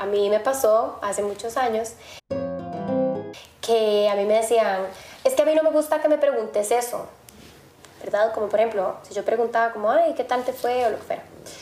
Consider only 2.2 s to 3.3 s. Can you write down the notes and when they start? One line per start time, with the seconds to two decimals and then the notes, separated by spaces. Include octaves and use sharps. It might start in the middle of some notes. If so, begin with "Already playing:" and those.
2.30 F2 C#5
2.59 F4
2.73 E3 G3
2.88 C4
3.15 G#4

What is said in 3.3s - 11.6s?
que a mí me decían, es que a mí no me gusta que me preguntes eso, ¿verdad? Como por ejemplo, si yo preguntaba como, ay, ¿qué tal te fue? o lo que fuera.